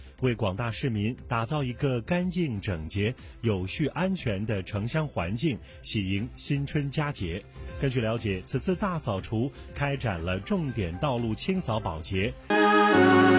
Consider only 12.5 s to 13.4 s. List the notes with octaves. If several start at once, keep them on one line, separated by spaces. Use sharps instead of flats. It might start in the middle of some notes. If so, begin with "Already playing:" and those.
Already playing: G#3 D#4 G#4
G#2 F#3 C#4 F#4